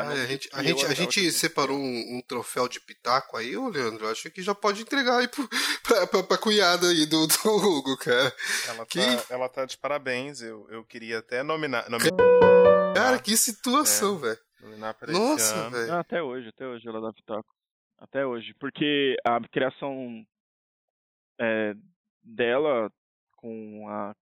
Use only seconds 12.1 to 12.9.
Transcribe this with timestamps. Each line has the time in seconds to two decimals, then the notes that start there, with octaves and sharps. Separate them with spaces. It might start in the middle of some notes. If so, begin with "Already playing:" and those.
Already playing: F#3
12.19 B4
12.41 F#3 B4
12.65 D5